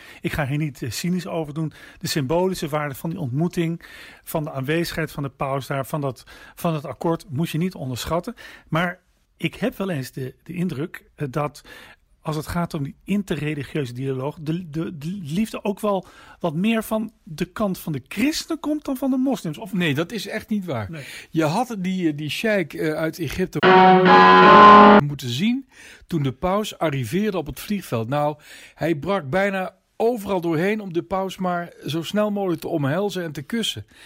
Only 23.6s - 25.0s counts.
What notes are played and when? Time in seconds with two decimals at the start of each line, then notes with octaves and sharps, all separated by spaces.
23.64 F#3
24.06 F#3 G#5
24.43 G#3 D4